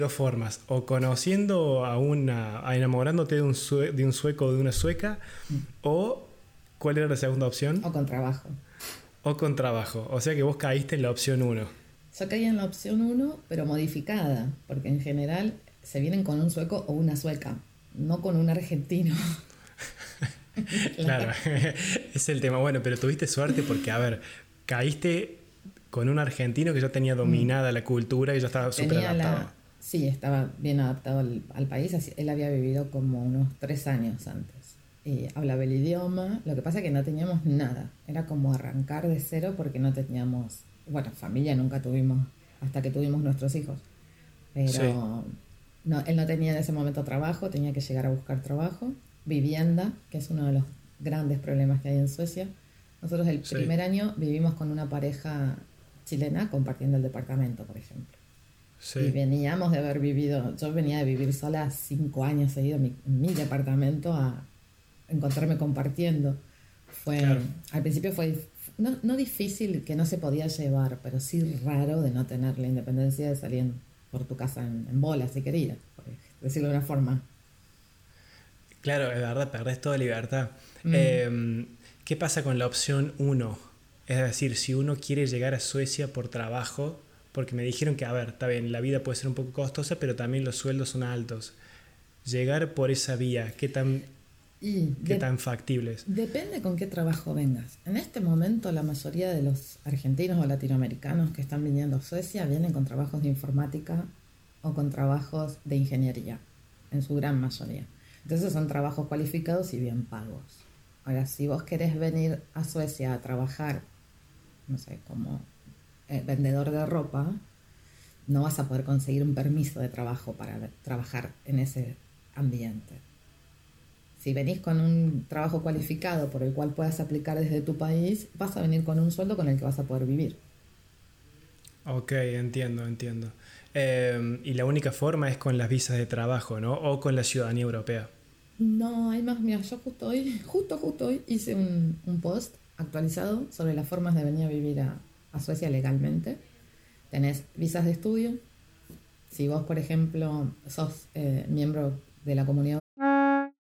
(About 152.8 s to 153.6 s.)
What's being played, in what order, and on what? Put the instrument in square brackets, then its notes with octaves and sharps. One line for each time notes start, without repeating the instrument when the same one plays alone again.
[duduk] C#4